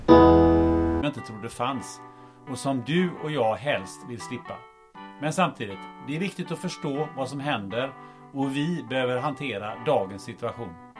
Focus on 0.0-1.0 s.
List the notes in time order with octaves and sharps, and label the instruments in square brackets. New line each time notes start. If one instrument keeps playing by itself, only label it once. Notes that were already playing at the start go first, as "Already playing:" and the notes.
[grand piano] E2 E3 [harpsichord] G#3 B3